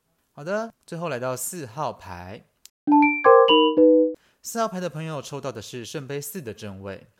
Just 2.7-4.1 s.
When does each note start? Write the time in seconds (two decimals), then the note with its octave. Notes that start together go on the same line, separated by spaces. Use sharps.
2.87 D4 A5
3.02 D7
3.24 A#4 C5 G5 C6 D6 G#6
3.48 D#4 A#4 B5 F7 F#7
3.77 D#4 B4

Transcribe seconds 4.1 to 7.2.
四号牌的朋友抽到的是圣杯四的正位。